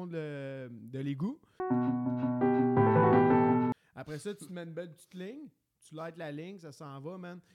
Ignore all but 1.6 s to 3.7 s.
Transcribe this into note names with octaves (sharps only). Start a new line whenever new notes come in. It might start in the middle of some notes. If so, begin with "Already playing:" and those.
Already playing: F#4
B2
B2
B2
B2
B2 G4
B2
A2 G4
A4
E3 B4
F#4
B2 G4
B2 A4
B2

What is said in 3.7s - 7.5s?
Après ça, tu te mets une belle petite ligne. Tu lights la ligne, ça s'en va, man.